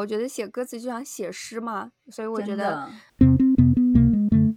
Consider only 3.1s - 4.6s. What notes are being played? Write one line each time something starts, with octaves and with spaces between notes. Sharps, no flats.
E2 C3 C4
C4
F2 C3 B3
B3
C#2 C3 A#3
G#3
F#2 D3 A3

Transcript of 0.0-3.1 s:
我觉得写歌词就像写诗嘛，所以我觉得。